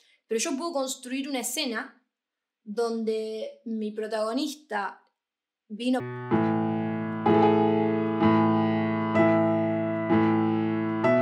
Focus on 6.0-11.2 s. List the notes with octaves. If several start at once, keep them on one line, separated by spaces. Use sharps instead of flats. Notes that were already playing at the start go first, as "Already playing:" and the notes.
Already playing: B2
A2 E3
A2 E3 G#4
A4
G#4
A2 E3
A2 E3 E5
A2 E3
B2 E5